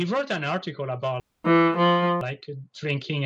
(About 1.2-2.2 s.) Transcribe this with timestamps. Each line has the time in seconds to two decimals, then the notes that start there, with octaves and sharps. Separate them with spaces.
1.46 E3
1.77 F3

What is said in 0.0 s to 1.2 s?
wrote an article about